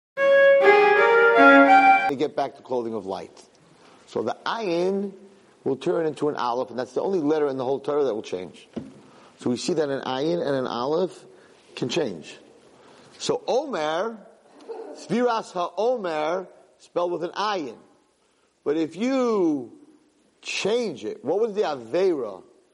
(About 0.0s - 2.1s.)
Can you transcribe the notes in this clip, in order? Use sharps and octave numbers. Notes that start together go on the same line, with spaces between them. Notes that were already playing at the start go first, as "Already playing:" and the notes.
C#5
G4 G#4
A#4 D5
C#4 F5
G5